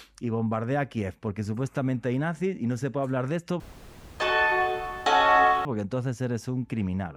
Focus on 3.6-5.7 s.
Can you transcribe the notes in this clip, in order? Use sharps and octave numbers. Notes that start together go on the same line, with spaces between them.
F#4 A4 D#5 A5
C#4 F#4 A4 D#5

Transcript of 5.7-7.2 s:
porque entonces eres un criminal.